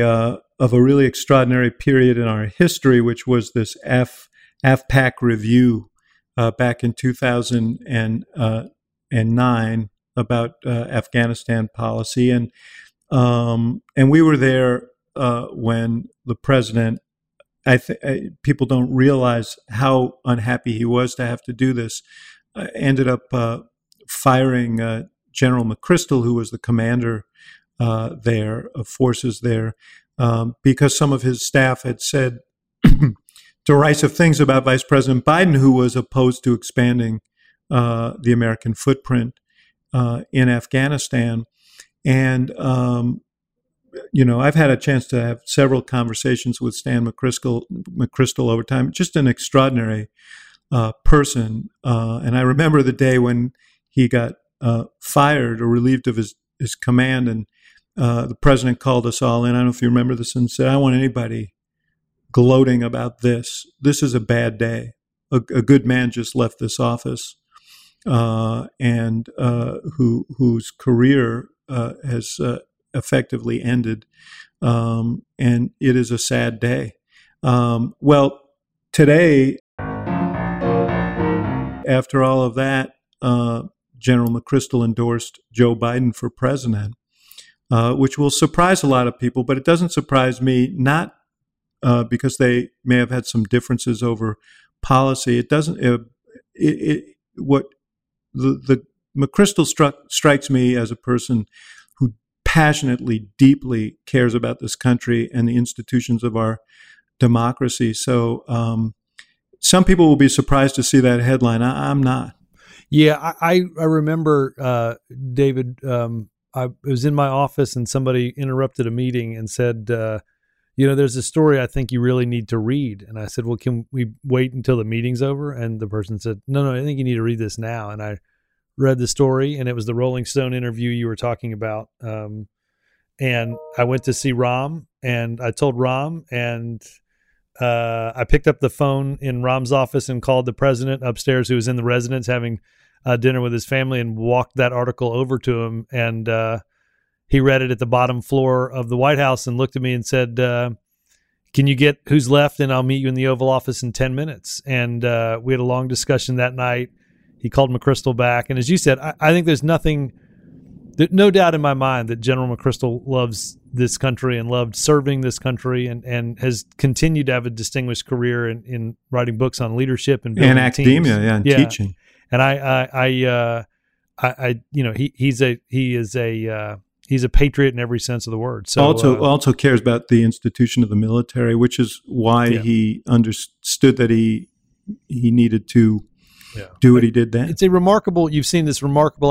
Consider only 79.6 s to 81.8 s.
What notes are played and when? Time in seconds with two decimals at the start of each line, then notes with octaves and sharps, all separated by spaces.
79.79 G#1
80.06 F#2 F3
80.34 A#1
80.61 A#2 F3 A#3 C#4
80.88 A#1
81.16 G#2 F3 A#3
81.44 C2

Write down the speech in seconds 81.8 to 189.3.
after all of that, uh, General McChrystal endorsed Joe Biden for president, which will surprise a lot of people, but it doesn't surprise me. Not because they may have had some differences over policy. It doesn't. it, it what the, the McChrystal struck, strikes me as a person passionately, deeply cares about this country and the institutions of our democracy. So, um, some people will be surprised to see that headline. I, am not. Yeah, I, I remember, uh, David. Um, I was in my office and somebody interrupted a meeting and said, uh, you know, there's a story I think you really need to read. And I said, well, can we wait until the meeting's over? And the person said, no, no, I think you need to read this now. And I read the story, and it was the Rolling Stone interview you were talking about. Um, and I went to see Rahm, and I told Rahm, and uh, I picked up the phone in Rahm's office and called the president upstairs, who was in the residence having uh, dinner with his family, and walked that article over to him. And uh, he read it at the bottom floor of the White House and looked at me and said, uh, "Can you get who's left, and I'll meet you in the Oval Office in ten minutes." And uh, we had a long discussion that night he called McChrystal back, and as you said, I, I think there's nothing, no doubt in my mind that General McChrystal loves this country and loved serving this country, and and has continued to have a distinguished career in, in writing books on leadership and and academia, yeah, and yeah. teaching. And I, I, I, uh, I, I, you know, he he's a he is a uh, he's a patriot in every sense of the word. So also uh, also cares about the institution of the military, which is why yeah. he understood that he he needed to yeah. do what he did then. It's a remarkable. You've seen this remarkable